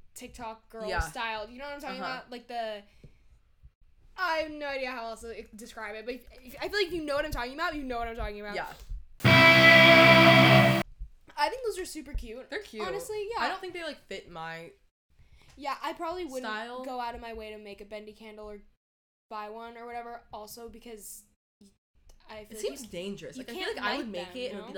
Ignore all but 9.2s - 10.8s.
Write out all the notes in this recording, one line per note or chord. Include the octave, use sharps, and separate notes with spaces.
C2 E4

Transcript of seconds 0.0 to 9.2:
TikTok girl Yeah. style. You know what I'm talking Uh-huh. about? Like the. I have no idea how else to describe it, but if, if, I feel like you know what I'm talking about. You know what I'm talking about. Yeah,